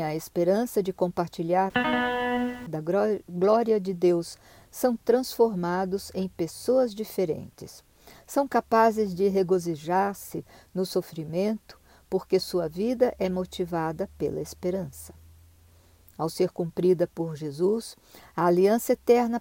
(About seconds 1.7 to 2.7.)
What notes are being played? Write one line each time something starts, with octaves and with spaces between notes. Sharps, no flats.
B3
D#4
B3